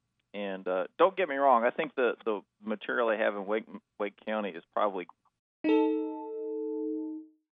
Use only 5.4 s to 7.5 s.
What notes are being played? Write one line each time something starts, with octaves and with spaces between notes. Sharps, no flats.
D#4 A4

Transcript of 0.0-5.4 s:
and uh, don't get me wrong, I think the the material they have in Wake Wake County is probably